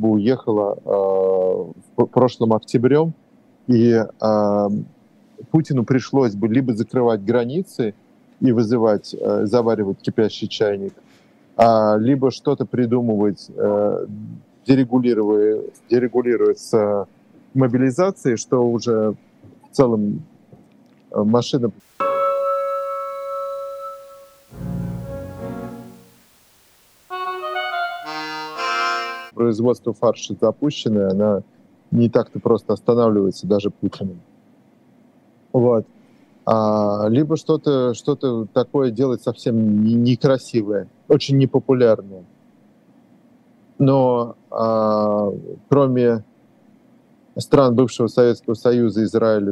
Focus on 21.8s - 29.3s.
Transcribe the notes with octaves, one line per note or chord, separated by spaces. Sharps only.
C#5 E6
F1 A#1 C#3 F3
F#1 B1 C#4
B2 F#3 A#3 C#4
F#4
F#4
D#5
F#5
F5
D#3
A#3 C4 F4